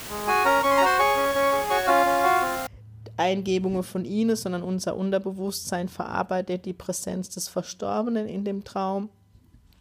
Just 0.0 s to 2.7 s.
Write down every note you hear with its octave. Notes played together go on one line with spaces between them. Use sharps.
G#3
F#4 G#4 G#5
C#4 A#4 A#5
C#4 C#6
C6
A#5
F#4 C5 C6
G#4 C#5 C#6
C#4
C#4
G#4
F#4 C#5 C#6
C#4 F4 F5
C#4
F#4
C4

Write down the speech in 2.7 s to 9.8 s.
Eingebungen von ihnen, sondern unser Unterbewusstsein verarbeitet die Präsenz des Verstorbenen in dem Traum